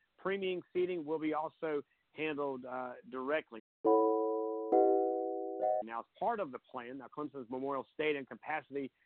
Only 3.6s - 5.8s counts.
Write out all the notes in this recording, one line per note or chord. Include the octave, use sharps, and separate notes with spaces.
E4 A4 C#5 F#5 B5
E4 G4 B4 D#5 F#5
C5 D#5 F#5